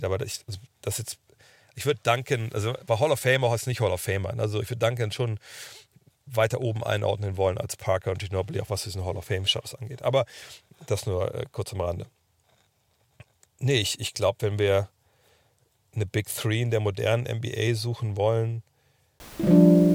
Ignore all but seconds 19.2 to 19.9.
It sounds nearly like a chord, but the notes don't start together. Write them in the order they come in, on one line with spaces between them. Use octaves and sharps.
E4 G3 F3 D4